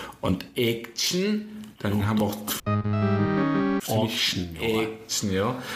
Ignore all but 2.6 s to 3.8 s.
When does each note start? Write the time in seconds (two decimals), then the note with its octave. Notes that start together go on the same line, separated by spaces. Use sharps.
2.66 G#2 D#5
2.84 G#2
2.93 E5
3.02 G3
3.19 D#3
3.37 C#4
3.54 G3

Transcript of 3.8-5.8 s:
Action, ja. Action, ja.